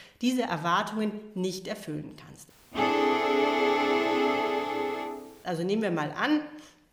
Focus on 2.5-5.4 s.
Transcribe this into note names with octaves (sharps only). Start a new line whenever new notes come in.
C4 D4 E4 G#4 A4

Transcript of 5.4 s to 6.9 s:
Also nehmen wir mal an,